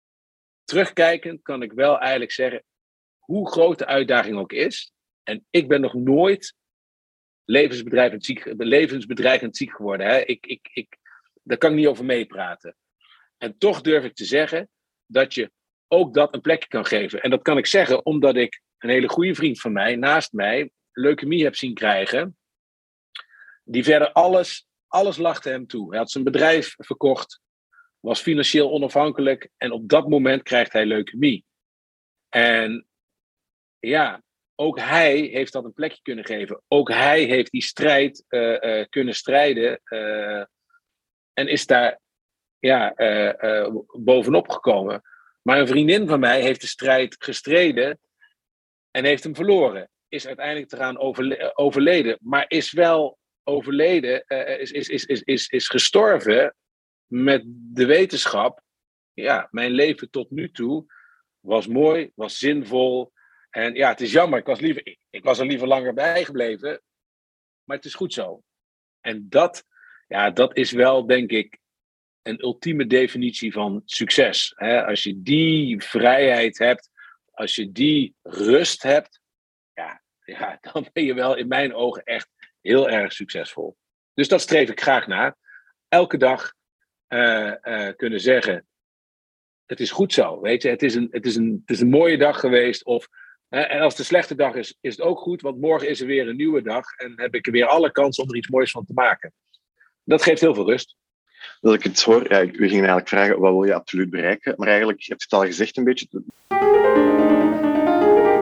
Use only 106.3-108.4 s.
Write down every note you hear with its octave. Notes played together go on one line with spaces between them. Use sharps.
G4
G#4
A#4
C5
D4
D#4
D#4
D4
D#4
D#4
D4
D#4
F4
G#4
A#4
G4